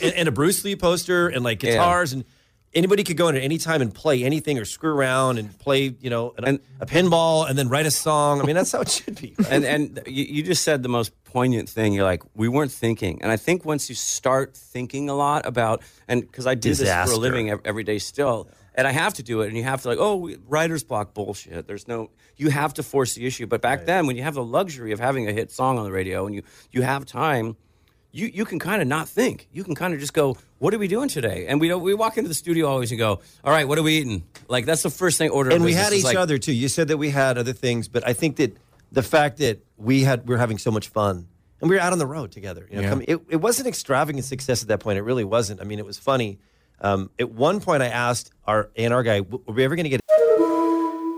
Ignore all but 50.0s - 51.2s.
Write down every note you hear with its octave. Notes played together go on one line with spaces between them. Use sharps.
D#5
A#4
A4
E4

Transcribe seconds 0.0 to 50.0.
And, and a Bruce Lee poster and like guitars and anybody could go in at any time and play anything or screw around and play, you know, an, And- a pinball and then write a song. I mean, that's how it should be. right? and and you, you just said the most poignant thing. You're like, we weren't thinking, and I think once you start thinking a lot about, and because I do this for a living every day still, and I have to do it, and you have to like, oh, writer's block bullshit. There's no, you have to force the issue. But back then, when you have the luxury of having a hit song on the radio, and you you have time. You, you can kind of not think. You can kind of just go, "What are we doing today?" And we don't, we walk into the studio always and go, "All right, what are we eating?" Like that's the first thing. Order. and we had each like, other too. You said that we had other things, but I think that the fact that we had we were having so much fun and we were out on the road together. You know, Yeah. coming, it, it wasn't extravagant success at that point. It really wasn't. I mean, it was funny. Um, at one point, I asked our A&R guy, "Were we ever going to get